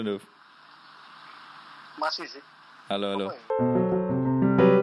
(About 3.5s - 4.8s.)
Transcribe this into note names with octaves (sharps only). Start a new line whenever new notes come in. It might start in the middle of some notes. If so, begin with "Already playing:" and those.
Already playing: A4 C5
B2
F#3
F#3
C3
C3
G3
F#3 G4 B4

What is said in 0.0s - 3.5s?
Duf, Masih sih. halo, halo, ya?